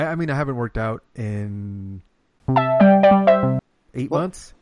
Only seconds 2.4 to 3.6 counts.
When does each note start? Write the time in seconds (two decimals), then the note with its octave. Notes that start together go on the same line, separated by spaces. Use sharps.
2.48 C3
2.56 E5 A5
2.80 G3 D5 G5
3.03 D5 G5
3.11 G3
3.27 C5 E5
3.43 C3